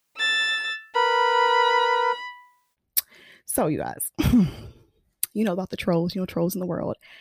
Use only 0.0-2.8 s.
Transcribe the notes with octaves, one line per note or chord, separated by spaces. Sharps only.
E6 A6
A#4 B4 B5